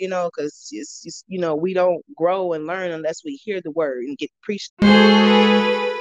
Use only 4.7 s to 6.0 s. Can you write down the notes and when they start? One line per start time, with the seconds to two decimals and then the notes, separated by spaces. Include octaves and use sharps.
4.82 G#3 F#4 G#4 A4 C5
5.24 B4